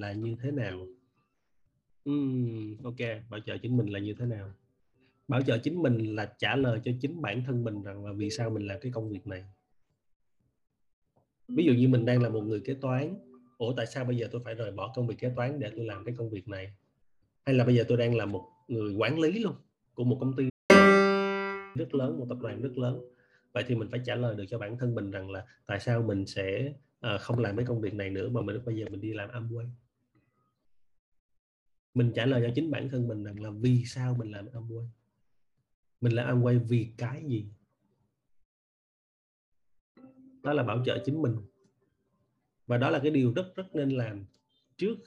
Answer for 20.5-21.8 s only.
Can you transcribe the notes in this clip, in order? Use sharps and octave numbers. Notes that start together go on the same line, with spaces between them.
G3